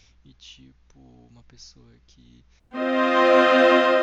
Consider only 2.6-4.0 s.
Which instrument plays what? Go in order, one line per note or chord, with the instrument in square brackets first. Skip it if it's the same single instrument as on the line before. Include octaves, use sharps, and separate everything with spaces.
[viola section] C4 F4 C5 D#5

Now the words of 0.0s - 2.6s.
e tipo uma pessoa que